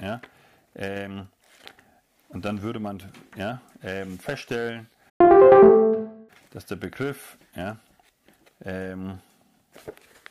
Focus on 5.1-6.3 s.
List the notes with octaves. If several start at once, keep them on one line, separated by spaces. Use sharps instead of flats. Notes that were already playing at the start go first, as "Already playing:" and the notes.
F4
G4
C5
G4
A3